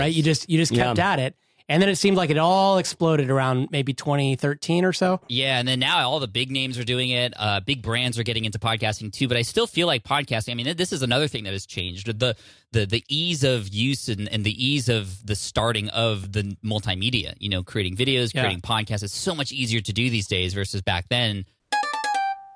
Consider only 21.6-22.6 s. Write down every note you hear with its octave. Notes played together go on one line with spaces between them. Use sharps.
G#5
D5
A5
G#5
G5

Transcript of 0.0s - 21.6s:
right. You just you just kept Yeah. at it, and then it seemed like it all exploded around maybe 2013 or so. Yeah, and then now all the big names are doing it. Uh, big brands are getting into podcasting too. But I still feel like podcasting. I mean, this is another thing that has changed the the the ease of use and, and the ease of the starting of the multimedia. You know, creating videos, Yeah. creating podcasts is so much easier to do these days versus back then.